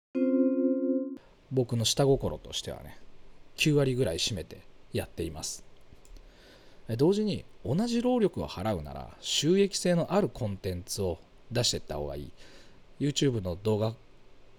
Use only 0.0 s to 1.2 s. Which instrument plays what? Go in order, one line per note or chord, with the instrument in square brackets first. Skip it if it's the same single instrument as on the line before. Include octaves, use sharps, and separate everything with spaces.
[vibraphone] C4 C#4 F4 C5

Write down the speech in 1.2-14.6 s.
僕の下心としてはね 9割ぐらい占めて やっています同時に同じ労力を払うなら収益性のあるコンテンツを出していった方がいい YouTube の動画